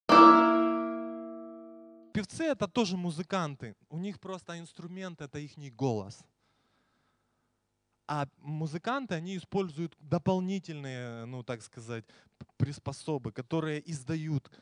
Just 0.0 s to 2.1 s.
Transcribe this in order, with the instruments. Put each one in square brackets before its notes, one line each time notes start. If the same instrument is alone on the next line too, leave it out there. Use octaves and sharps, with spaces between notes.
[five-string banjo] A#3 E4